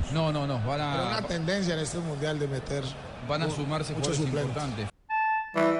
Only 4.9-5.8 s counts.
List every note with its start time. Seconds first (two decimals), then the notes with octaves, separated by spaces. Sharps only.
5.10 A5
5.56 E3 G3